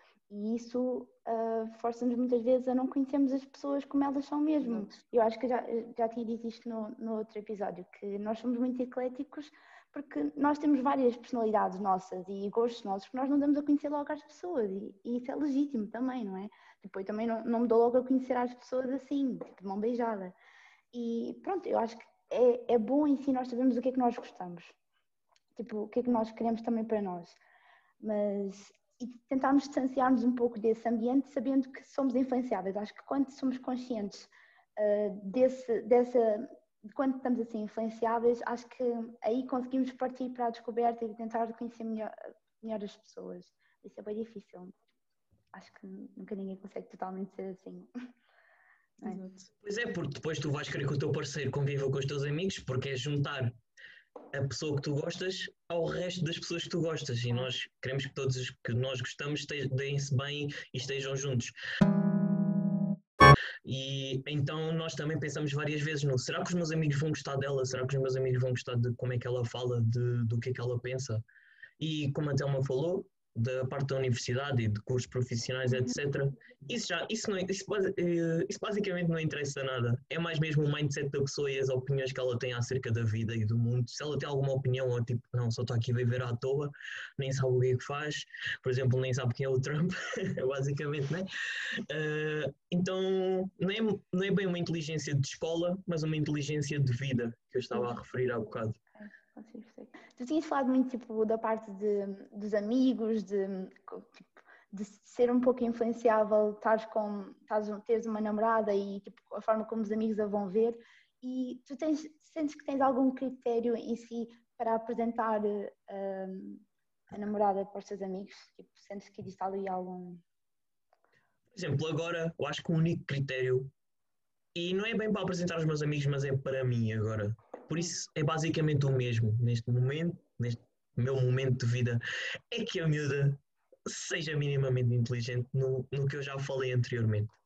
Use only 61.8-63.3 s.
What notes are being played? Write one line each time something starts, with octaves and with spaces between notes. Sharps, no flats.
E3 G3 G#3
D2 C#3 G#4 C5 D5 C#6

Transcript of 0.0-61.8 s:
E isso uh, força-nos muitas vezes a não conhecermos as pessoas como elas são mesmo. Eu acho que já, já tinha dito isto no, no outro episódio, que nós somos muito ecléticos porque nós temos várias personalidades nossas e gostos nossos que nós não damos a conhecer logo às pessoas e, e isso é legítimo também, não é? Depois também não, não me dou logo a conhecer as pessoas assim, tipo, de mão beijada. E pronto, eu acho que é, é bom em si nós sabermos o que é que nós gostamos, tipo, o que é que nós queremos também para nós. Mas e tentarmos distanciar-nos um pouco desse ambiente, sabendo que somos influenciáveis. Acho que quando somos conscientes uh, desse, dessa, de quando estamos assim influenciáveis, acho que aí conseguimos partir para a descoberta e tentar conhecer melhor, melhor as pessoas. Isso é bem difícil. Acho que nunca ninguém consegue totalmente ser assim. É? Pois é, porque depois tu vais querer que o teu parceiro conviva com os teus amigos, porque é juntar a pessoa que tu gostas ao resto das pessoas que tu gostas e nós queremos que todos os que nós gostamos deem-se bem e estejam juntos.